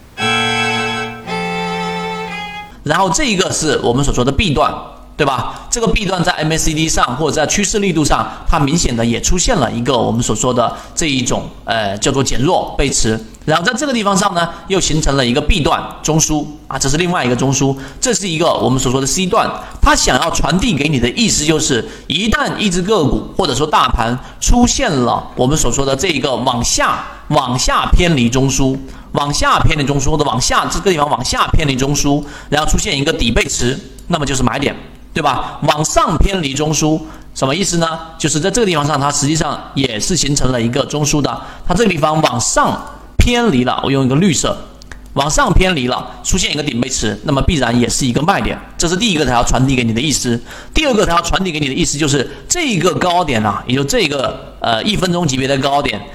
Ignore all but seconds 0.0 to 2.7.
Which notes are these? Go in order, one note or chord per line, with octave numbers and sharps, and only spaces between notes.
A#2 A4 F#5 G5 E6 G#6
F3 G4 A4
G#4